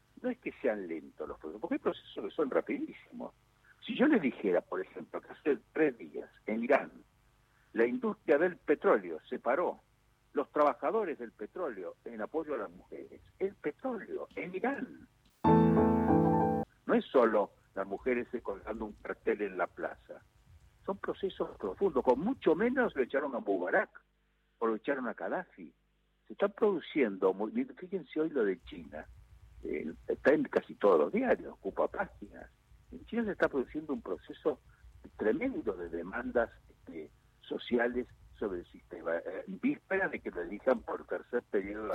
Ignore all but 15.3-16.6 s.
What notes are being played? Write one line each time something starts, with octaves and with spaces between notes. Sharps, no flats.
E2 E3 A3 A5
E2 E3 A3
G2 E3 A3 G5
G5
A5
E3 A3 G5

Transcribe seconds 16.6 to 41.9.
no es solo las mujeres colgando un cartel en la plaza, son procesos profundos, con mucho menos lo echaron a Mubarak o lo echaron a Gaddafi. Se están produciendo, fíjense hoy lo de China, eh, está en casi todos los diarios, ocupa páginas. En China se está produciendo un proceso tremendo de demandas este, sociales sobre el sistema, eh, víspera de que lo elijan por tercer periodo.